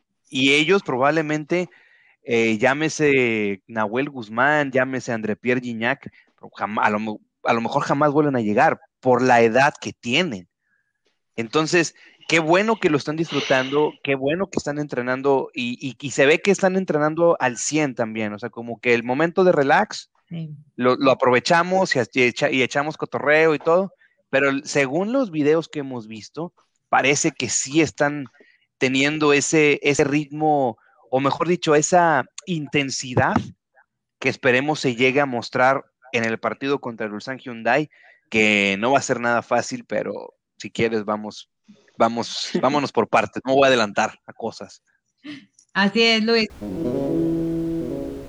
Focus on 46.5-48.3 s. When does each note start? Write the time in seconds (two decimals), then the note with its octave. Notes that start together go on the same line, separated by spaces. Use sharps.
46.61 G#2
46.69 F#2
46.77 E3
46.84 B2
46.93 C#3
47.09 E3
47.82 B2
47.90 C#3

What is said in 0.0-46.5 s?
Y ellos probablemente, eh, llámese Nahuel Guzmán, llámese André Pierre Gignac, a lo, a lo mejor jamás vuelven a llegar por la edad que tienen. Entonces, qué bueno que lo están disfrutando, qué bueno que están entrenando y, se ve que están entrenando al 100 también, o sea, como que el momento de relax lo, aprovechamos y, y, echamos cotorreo y todo, pero según los videos que hemos visto, parece que sí están teniendo ese, ese ritmo, o mejor dicho, esa intensidad que esperemos se llegue a mostrar en el partido contra el Ulsan Hyundai, que no va a ser nada fácil, pero si quieres, vamos, vamos, vámonos por partes, no voy a adelantar a cosas. Así es, Luis.